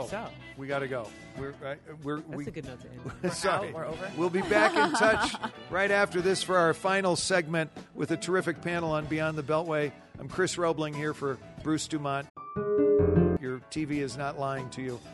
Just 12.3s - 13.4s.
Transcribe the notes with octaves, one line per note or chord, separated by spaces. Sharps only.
D6
G#3
D4
F1
F3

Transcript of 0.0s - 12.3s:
himself. We got to go. We're, uh, we're, That's we, a good note to end. on. Sorry. out, we're over. We'll be back in touch right after this for our final segment with a terrific panel on Beyond the Beltway. I'm Chris Robling here for Bruce Dumont.